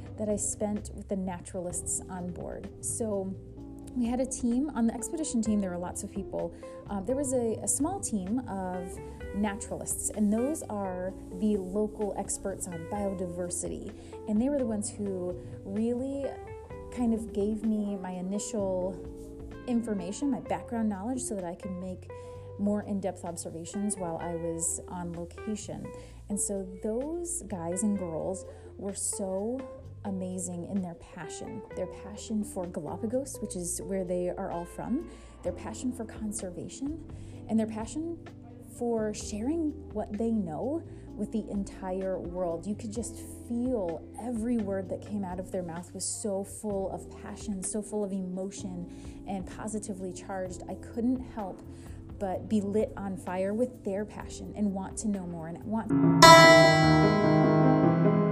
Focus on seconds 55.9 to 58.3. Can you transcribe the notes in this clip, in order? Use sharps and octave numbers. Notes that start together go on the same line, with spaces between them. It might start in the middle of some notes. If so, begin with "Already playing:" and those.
Already playing: F#2 C#3 E3
E3
D#3 E4
D#3
D#3
D#2
G#3
D#3
D#3
C4
E3
G#3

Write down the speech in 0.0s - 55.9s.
that I spent with the naturalists on board. So, we had a team on the expedition team there were lots of people um, there was a, a, small team of naturalists and those are the local experts on biodiversity and they were the ones who really kind of gave me my initial information my background knowledge so that i could make more in depth observations while I was on location. And so those guys and girls were so amazing in their passion their passion for Galapagos, which is where they are all from, their passion for conservation, and their passion for sharing what they know with the entire world. You could just feel every word that came out of their mouth was so full of passion, so full of emotion, and positively charged. I couldn't help but be lit on fire with their passion and want to know more and want